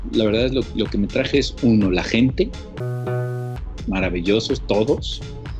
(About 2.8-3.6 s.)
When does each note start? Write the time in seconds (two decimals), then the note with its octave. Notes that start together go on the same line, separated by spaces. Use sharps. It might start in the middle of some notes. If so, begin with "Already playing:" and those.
Already playing: B2
3.07 B2